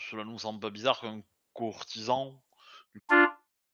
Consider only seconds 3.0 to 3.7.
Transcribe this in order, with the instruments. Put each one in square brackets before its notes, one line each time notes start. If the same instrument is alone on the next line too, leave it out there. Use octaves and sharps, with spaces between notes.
[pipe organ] D4 F4